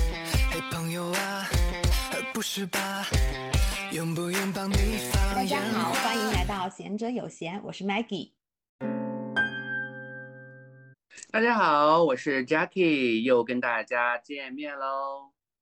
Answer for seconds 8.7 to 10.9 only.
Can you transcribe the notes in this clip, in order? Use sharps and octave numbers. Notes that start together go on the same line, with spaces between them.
C3 A3 C#4
G#5 G6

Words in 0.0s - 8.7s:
嘿，朋友啊，不是吧？用不用帮你 放大家好，欢迎来到贤者有闲，我是 Maggie。